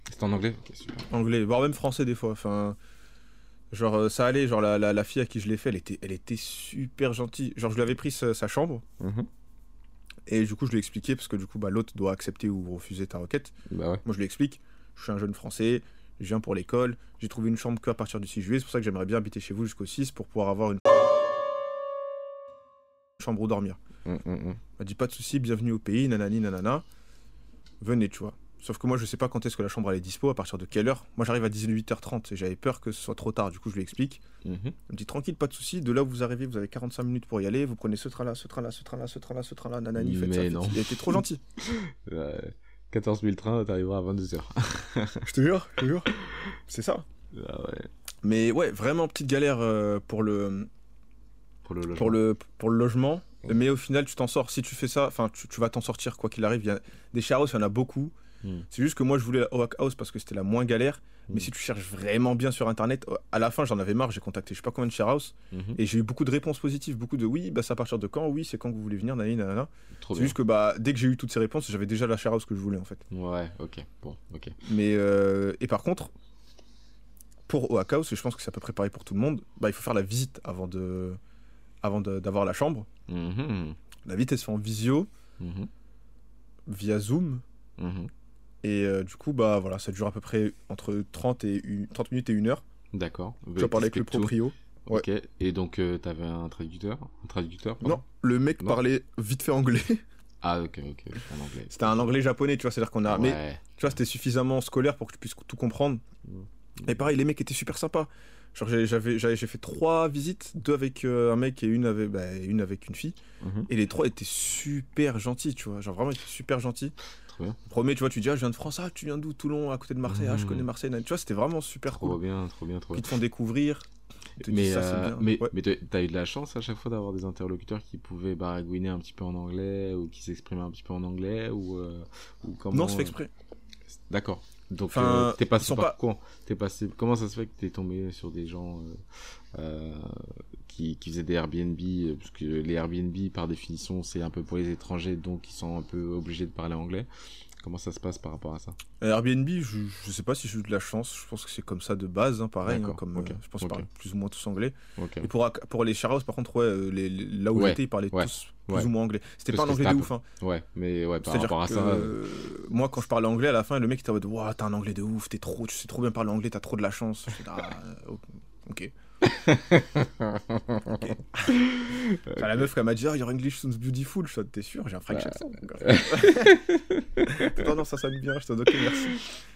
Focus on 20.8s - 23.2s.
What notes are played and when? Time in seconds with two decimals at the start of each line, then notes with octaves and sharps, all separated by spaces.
20.85 C#5 D5 C6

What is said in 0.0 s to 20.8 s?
C'est en anglais? Super. Anglais, voire même français des fois. Enfin, genre, euh, ça allait. Genre, la, la, fille à qui je l'ai fait, elle était, elle était super gentille. Genre, je lui avais pris sa, chambre. Mhm. Et du coup, je lui ai expliqué, parce que du coup, bah, l'autre doit accepter ou refuser ta requête. Bah ouais. Moi, je lui explique. Je suis un jeune français, je viens pour l'école. J'ai trouvé une chambre qu'à partir du 6 juillet. C'est pour ça que j'aimerais bien habiter chez vous jusqu'au 6 pour pouvoir avoir une